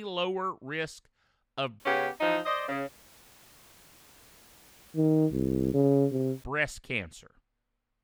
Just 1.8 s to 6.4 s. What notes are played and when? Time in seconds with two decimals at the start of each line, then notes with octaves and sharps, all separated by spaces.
1.86 C#3 B3 C#4 G4
2.21 E3 F3 D#4
2.46 C5 D5 D#5
2.68 C#3
4.96 D#3
5.32 C2
5.74 C#3
6.12 C3